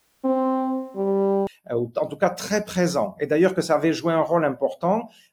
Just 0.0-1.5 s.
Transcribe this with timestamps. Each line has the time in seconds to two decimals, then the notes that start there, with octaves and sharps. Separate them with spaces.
0.24 C4
0.96 G3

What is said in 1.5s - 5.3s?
ou en tout cas très présent. Et d'ailleurs que ça avait joué un rôle important